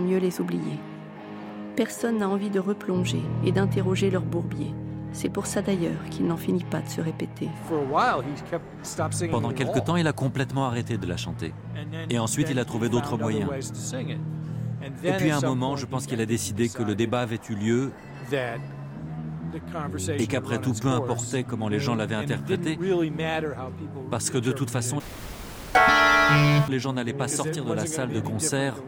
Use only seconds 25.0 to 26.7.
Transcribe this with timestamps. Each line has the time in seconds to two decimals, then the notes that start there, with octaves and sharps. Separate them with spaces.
25.75 A3 A#4 E5 F#5 G#5
25.88 D4
26.30 D3